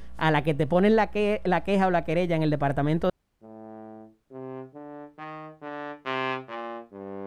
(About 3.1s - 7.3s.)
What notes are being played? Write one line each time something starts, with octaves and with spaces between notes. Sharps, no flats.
A2
C3
D3
D#3
D3
C3
A#2
G2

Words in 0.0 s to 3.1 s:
a la que te ponen la, que, la queja o la querella en el departamento